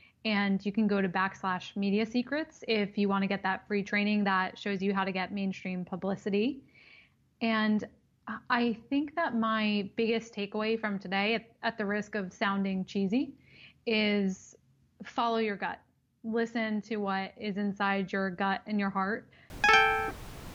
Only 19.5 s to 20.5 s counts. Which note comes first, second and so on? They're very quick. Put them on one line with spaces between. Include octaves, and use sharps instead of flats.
G#5 A4 G5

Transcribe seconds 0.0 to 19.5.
and you can go to backslash media secrets if you want to get that free training that shows you how to get mainstream publicity. And I think that my biggest takeaway from today, at, at the risk of sounding cheesy, is follow your gut. Listen to what is inside your gut and your heart